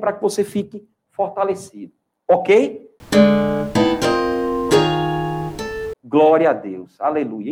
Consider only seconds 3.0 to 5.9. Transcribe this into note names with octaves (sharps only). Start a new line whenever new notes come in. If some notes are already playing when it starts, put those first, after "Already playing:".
D3 G#3
D#2 B3 D#4 E4 A5
C4 F4 A#4 C5 D#5
D#3 F4 G#4 C#5 A#5
A4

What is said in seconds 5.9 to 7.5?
Glória a Deus. Aleluia.